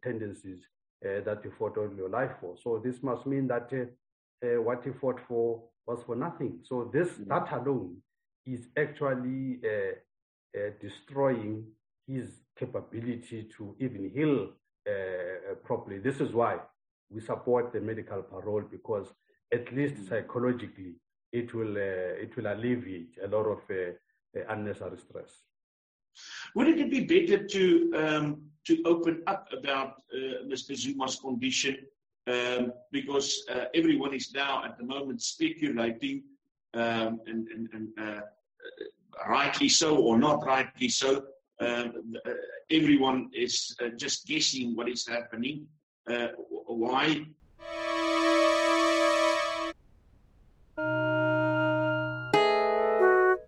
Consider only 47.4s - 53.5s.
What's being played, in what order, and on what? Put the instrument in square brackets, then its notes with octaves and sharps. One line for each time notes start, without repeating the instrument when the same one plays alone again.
[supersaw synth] E4 D5 D#5 C#6
[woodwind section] B2 F6 [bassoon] D#4
[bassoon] A3 [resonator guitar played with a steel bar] G#4 [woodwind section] A4 B4 D#5
[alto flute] F#4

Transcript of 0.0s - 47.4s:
tendencies that you fought all your life for. So this must mean that what he fought for was for nothing. So this mm-hmm. that alone is actually uh, uh, destroying his capability to even heal uh, uh, properly. This is why we support the medical parole because at least mm-hmm. psychologically it will uh, it will alleviate a lot of uh, unnecessary stress. Wouldn't it be better to um, to open up about Mr. Zuma's condition um, because uh, everyone is now at the moment speculating, um, and, and, and uh, rightly so or not rightly so. Um, uh, everyone is uh, just guessing what is happening. Uh, why?